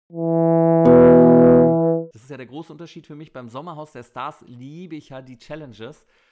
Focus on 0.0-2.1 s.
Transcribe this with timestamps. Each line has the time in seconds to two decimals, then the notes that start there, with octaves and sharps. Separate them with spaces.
0.13 E3
0.85 B2 B4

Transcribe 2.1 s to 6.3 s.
Das ist ja der große Unterschied für mich. Beim Sommerhaus der Stars liebe ich ja die Challenges,